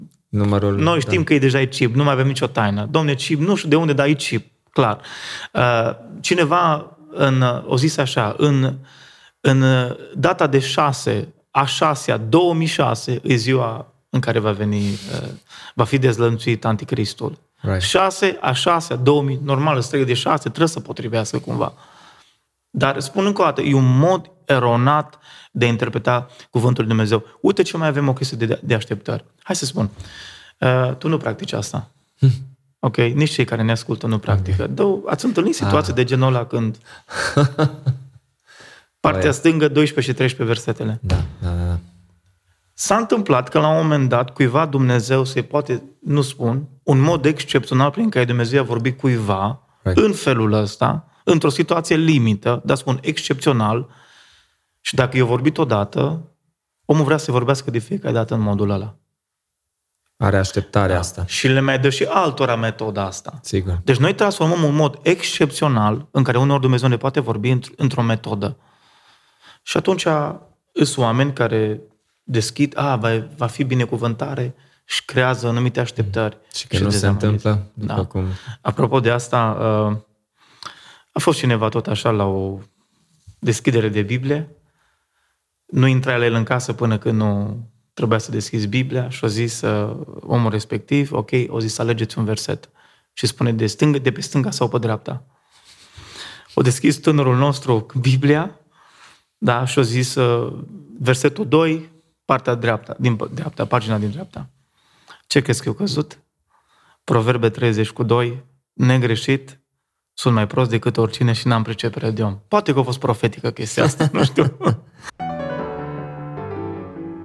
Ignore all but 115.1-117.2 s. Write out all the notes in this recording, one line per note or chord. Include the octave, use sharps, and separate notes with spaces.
E2 F#5
D5
D3 C#5
B4
D2 A4
D3
D2
D3
G2 A4
G4
E3 A4
F#2
E3